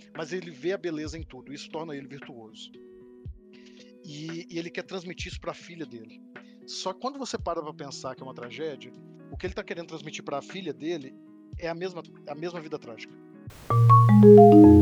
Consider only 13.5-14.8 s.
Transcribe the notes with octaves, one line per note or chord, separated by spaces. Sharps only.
A#2
C#6
G#3
G#4
F5
D#4
F2